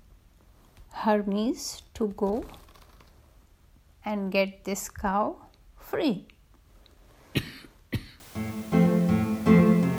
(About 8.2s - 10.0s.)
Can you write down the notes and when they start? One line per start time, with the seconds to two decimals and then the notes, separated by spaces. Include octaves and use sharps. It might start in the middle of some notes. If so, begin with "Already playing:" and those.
8.35 A2
8.72 F3 A3 C4
9.09 A2
9.46 F3 A3 C4
9.83 C3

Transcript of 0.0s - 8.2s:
Hermes to go and get this cow free.